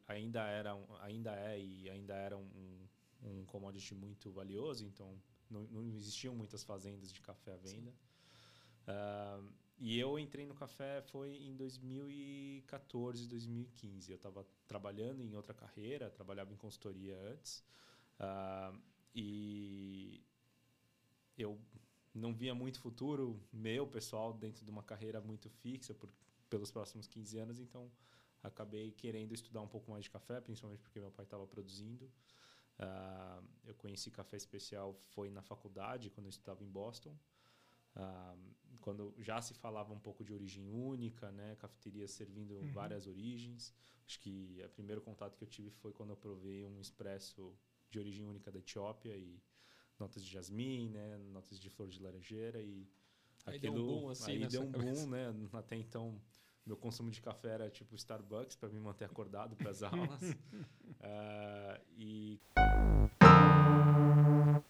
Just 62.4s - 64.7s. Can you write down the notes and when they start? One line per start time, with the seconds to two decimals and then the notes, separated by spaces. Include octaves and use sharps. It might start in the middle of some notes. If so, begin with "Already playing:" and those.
62.57 G#1 F#5
63.21 F2 D3 A#4 E6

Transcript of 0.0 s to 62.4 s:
ainda era, ainda é e ainda era um, um commodity muito valioso, então não, não existiam muitas fazendas de café à venda. Uh, e eu entrei no café foi em 2014, 2015. Eu estava trabalhando em outra carreira, trabalhava em consultoria antes. Uh, e eu não via muito futuro meu, pessoal, dentro de uma carreira muito fixa por, pelos próximos 15 anos. Então, acabei querendo estudar um pouco mais de café, principalmente porque meu pai estava produzindo. Uh, eu conheci café especial foi na faculdade, quando eu estudava em Boston. Uh, quando já se falava um pouco de origem única, né, cafeterias servindo uhum. várias origens. Acho que o primeiro contato que eu tive foi quando eu provei um expresso de origem única da Etiópia e notas de jasmim, né, notas de flor de laranjeira e aí aquilo deu um boom, assim, aí deu um boom, né? Até então meu consumo de café era tipo Starbucks para me manter acordado para as aulas. uh, e